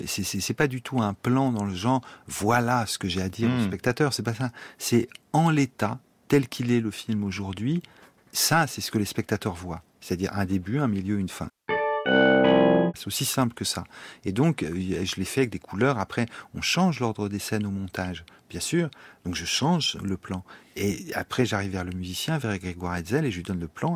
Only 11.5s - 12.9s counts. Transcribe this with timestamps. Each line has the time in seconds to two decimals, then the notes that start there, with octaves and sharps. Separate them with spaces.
11.69 A4 D5
12.06 C2 F#5
12.44 F3 G#4 B5